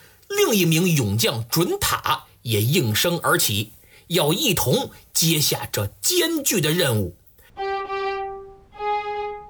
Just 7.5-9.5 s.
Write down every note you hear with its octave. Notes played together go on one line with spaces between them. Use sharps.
G4
G4
G#4